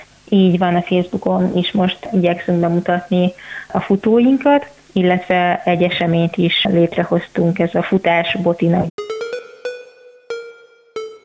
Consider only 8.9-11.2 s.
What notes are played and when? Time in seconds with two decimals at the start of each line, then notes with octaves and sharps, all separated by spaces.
8.98 G#4
9.10 A4
9.21 A#4
9.33 B4
9.65 B4
10.30 A#4
10.96 A4